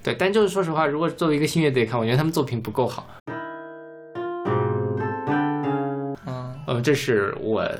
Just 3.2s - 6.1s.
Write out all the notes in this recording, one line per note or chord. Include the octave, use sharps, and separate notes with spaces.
D#3 E4
F4
G#2 B2 G3 C4
A4 C5
D3 A4 B4 G5
C#3 C#4 F5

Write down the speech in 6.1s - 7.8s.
嗯呃，这是我